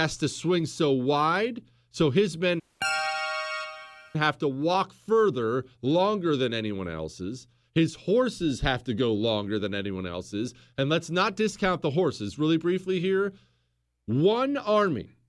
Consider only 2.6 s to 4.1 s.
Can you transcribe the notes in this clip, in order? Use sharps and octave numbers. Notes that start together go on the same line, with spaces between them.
D#5 G5 C#6 F6 E7